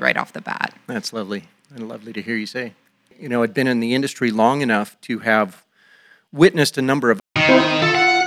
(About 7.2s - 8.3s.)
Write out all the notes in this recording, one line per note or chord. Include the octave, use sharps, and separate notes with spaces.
D#3
C4 E4 C5
D#6
F4 A4
F#5